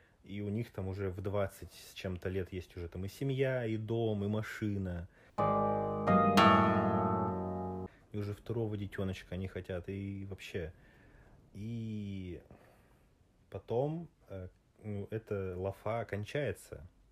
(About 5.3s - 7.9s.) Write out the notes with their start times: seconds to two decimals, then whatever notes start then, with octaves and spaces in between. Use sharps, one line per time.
5.38 G#1 G#3 D5
6.07 G2 F#3 A#3 D#5 F5
6.37 F#2 A2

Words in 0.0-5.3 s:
и у них там уже в 20 с чем-то лет есть уже там и семья, и дом, и машина,